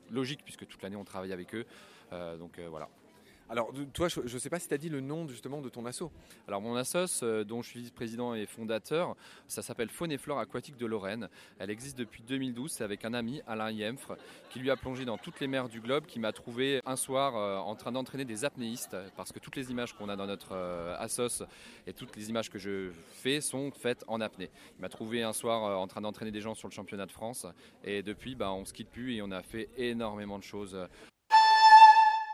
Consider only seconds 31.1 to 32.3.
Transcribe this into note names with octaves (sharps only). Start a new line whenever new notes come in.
A5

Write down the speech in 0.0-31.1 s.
logique puisque toute l'année on travaille avec eux. donc voilà. Alors, toi, je ne sais pas si tu as dit le nom justement de ton asso. Alors, mon assos, euh, dont je suis vice-président et fondateur, ça s'appelle Faune et Flore Aquatique de Lorraine. Elle existe depuis 2012. C'est avec un ami, Alain Yemfre, qui lui a plongé dans toutes les mers du globe, qui m'a trouvé un soir euh, en train d'entraîner des apnéistes, parce que toutes les images qu'on a dans notre euh, assos et toutes les images que je fais sont faites en apnée. Il m'a trouvé un soir en train d'entraîner des gens sur le championnat de France. Et depuis, bah, on ne se quitte plus et on a fait énormément de choses